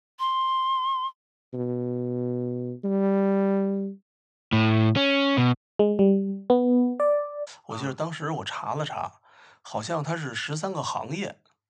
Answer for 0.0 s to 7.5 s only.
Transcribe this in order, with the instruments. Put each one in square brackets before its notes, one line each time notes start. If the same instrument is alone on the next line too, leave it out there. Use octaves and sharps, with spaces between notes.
[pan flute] C6
[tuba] B2
G3
[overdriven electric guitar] A2
C#4
B2
[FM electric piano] G#3
G3
B3
D5